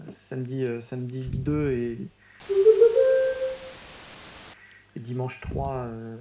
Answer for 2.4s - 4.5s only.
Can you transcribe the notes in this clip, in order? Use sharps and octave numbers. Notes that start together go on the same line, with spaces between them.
G4
A4
A#4
C5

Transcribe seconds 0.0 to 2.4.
samedi, samedi 2 et,